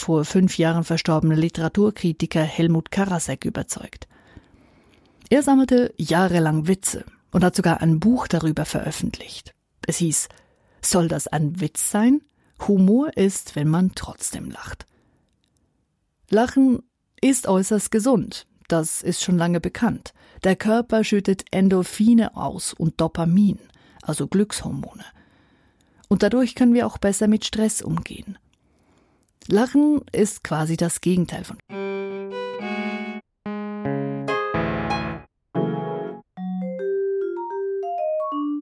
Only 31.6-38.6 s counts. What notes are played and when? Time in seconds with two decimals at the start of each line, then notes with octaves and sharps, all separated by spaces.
31.70 G3
32.31 B4
32.60 G#3 A3 F#4
33.46 G#3
33.85 C#3
34.28 G#4 C5 D#5
34.54 A1 D2 E3
34.90 G#5
35.55 C#3 E3 F#3 A3 A#3
36.37 F#3
36.62 C5
36.79 G4
37.21 F4
37.37 A#5
37.51 G4
37.83 F5
37.98 D#5
38.20 C#6
38.32 D4